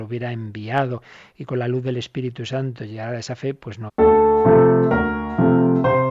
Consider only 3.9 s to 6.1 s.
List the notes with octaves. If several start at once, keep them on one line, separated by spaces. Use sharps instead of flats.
D2 A4
C3 F3 A3 C4
D2 A#4
C3 F3 A3 C4
C3 C5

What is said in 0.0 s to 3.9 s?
lo hubiera enviado y con la luz del Espíritu Santo llegar a esa fe, pues no